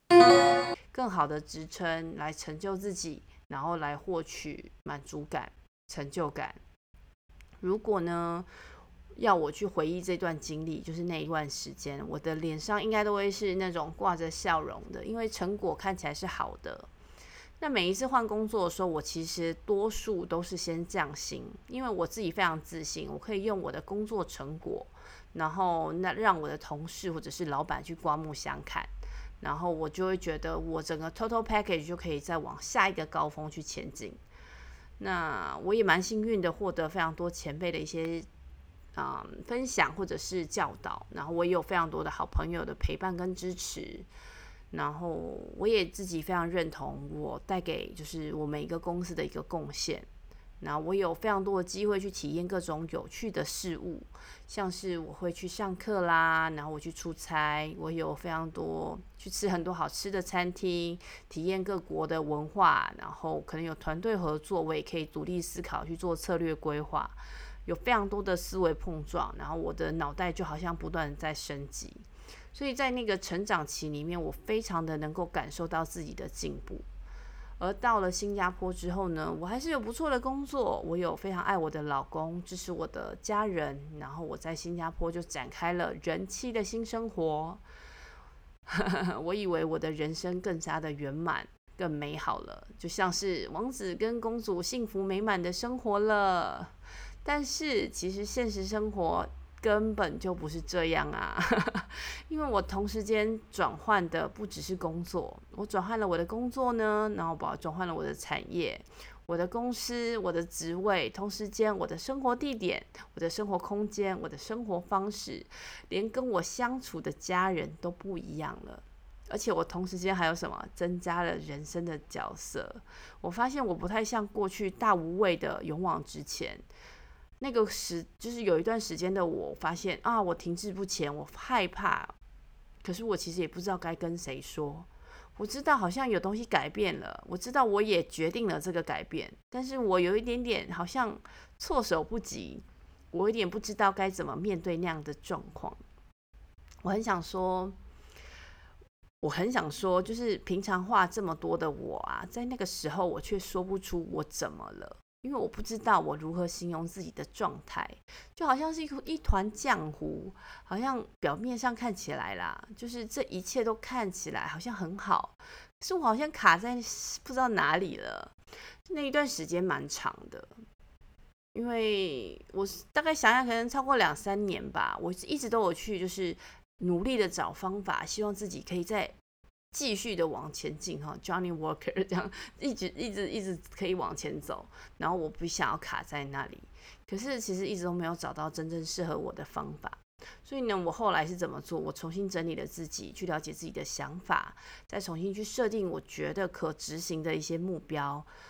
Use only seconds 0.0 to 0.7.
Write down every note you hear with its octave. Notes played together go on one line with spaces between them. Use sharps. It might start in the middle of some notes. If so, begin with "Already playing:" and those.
F4
B3
C#4